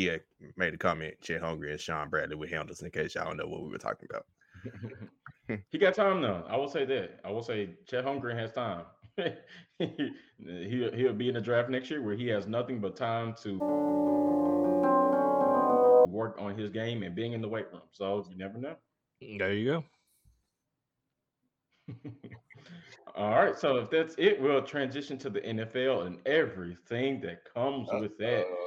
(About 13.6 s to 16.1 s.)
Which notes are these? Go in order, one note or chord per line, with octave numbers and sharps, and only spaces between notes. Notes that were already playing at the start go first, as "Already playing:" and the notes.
Already playing: F#2 D4
D3
F#2
F#2
F3
F#2
F#2
F#2 C4
D3
C#4
D3
G#2 C4
B3
D#3
B3
G#2 D#4